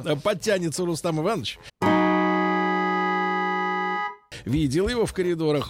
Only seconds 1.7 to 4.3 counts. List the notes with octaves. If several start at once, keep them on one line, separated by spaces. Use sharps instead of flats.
F#3 D#4 G#4 B5